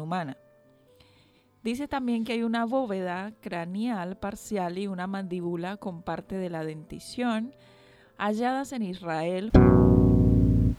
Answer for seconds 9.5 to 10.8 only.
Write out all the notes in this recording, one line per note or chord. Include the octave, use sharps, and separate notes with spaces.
A1 F#2 B2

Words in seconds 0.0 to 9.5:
humana. Dice también que hay una bóveda craneal parcial y una mandíbula con parte de la dentición, halladas en Israel